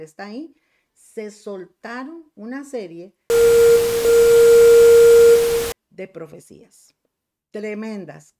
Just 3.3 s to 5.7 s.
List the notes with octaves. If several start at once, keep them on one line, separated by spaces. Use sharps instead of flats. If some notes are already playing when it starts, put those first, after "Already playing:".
Already playing: A#4
A#4